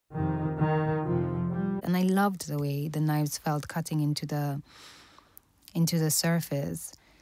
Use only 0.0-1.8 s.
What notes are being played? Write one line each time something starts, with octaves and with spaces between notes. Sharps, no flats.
F2 C3 D#3
D#3
F2 C3 F3
G3